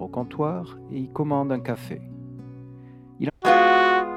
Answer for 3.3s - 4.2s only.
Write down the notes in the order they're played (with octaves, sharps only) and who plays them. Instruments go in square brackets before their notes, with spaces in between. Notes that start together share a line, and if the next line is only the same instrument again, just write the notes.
[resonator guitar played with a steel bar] G#3 B3 F4 [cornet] F#4